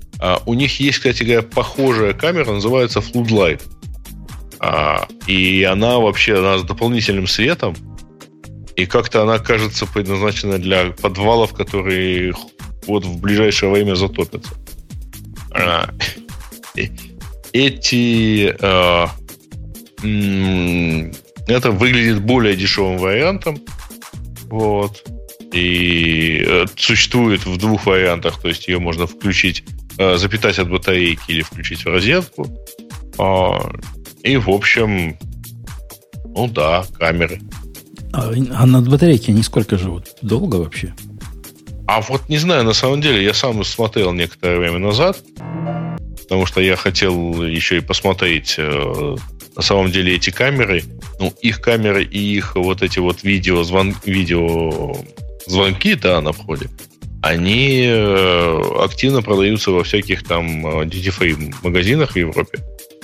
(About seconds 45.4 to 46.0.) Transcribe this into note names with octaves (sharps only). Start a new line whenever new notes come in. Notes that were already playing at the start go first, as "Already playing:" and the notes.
Already playing: E1
E2
D5 F5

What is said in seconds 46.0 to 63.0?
потому что я хотел еще и посмотреть э, на самом деле эти камеры, ну, их камеры и их вот эти вот видео, звон, видео звонки, да, на входе, они э, активно продаются во всяких там э, duty-free магазинах в Европе.